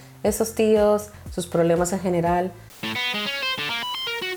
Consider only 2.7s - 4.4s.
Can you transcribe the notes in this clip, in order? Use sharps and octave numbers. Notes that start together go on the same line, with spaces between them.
A2
B3
G#3
C#4
C5
D3
A#3
B5
C6
A#4
F#4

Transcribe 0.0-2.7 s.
esos tíos, sus problemas en general,